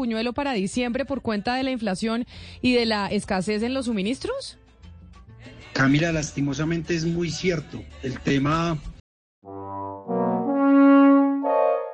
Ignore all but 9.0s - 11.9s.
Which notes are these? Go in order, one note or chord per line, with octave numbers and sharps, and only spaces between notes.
G2
B2 F#3 A#3
C#4
A#4 C5 C#5 D#5 F5 A5